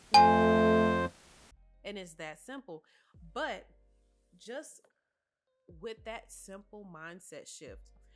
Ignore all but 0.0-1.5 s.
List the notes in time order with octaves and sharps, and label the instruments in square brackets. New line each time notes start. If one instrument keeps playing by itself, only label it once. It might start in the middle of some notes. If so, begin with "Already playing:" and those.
[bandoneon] F2 C5 [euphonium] A3 [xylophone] G#5